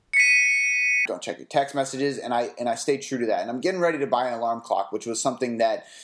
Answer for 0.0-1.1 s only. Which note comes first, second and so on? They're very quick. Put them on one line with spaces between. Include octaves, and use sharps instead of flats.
C#7 B6 D#7